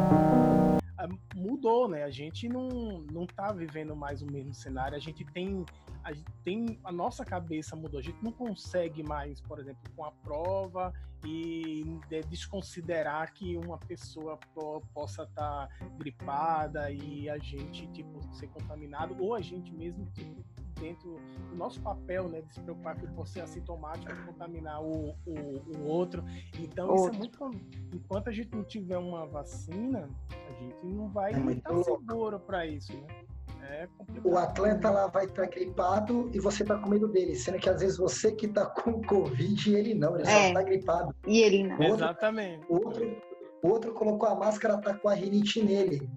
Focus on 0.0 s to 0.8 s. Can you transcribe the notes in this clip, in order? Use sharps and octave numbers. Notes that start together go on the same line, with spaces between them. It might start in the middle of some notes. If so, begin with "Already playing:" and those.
Already playing: D#3 F#3 D#4 D5
D#3
B3
F#3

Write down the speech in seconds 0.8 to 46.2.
ah, mudou, né? A gente não, não tá vivendo mais o mesmo cenário, a gente tem a, gente tem a nossa cabeça mudou, a gente não consegue mais, por exemplo, com a prova e desconsiderar que uma pessoa possa estar tá gripada e a gente tipo ser contaminado ou a gente mesmo tipo, dentro do nosso papel, né, de se preocupar que você é assintomático contaminar o, o, o outro. Então, outro. isso é muito. Enquanto a gente não tiver uma vacina, a gente não vai é estar seguro para isso, né? É o atleta lá vai estar gripado e você tá com medo dele, sendo que às vezes você que tá com Covid e ele não, ele é. só tá gripado. E ele não. Outro, Exatamente. O outro, o outro colocou a máscara, tá com a rinite nele.